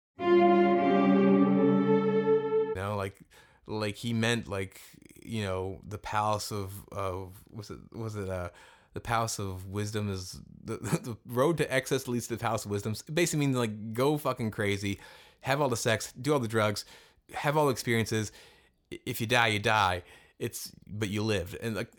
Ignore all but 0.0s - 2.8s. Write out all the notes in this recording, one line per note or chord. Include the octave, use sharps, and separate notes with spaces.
C#3 G3 C#4 F4
F4
G4
A4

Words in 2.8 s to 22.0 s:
know, like like he meant like you know the palace of of was it was it uh the palace of wisdom is the, the road to excess leads to the palace of wisdom. It basically means like go fucking crazy, have all the sex, do all the drugs, have all the experiences. If you die, you die. It's but you lived, and like